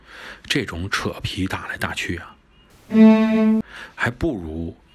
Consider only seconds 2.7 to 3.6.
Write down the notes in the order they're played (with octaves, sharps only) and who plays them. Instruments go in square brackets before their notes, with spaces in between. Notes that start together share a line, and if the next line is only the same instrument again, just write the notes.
[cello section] A3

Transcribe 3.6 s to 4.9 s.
还不如